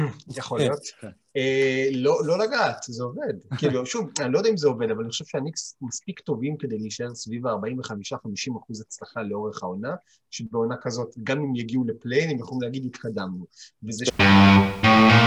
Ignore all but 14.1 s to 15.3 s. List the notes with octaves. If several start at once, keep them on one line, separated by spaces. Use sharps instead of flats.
G2
A2
A#2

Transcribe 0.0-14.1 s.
יכול להיות. כן. אה, לא לא לגעת, זה עובד. כאילו, שוב, אני לא יודע אם זה עובד, אבל אני חושב שהניקס מספיק טובים כדי להישאר סביב ה-45-50 אחוז הצלחה לאורך העונה, שבעונה כזאת, גם אם יגיעו ל play-in, הם יכולים להגיד, התקדמנו. וזה כן.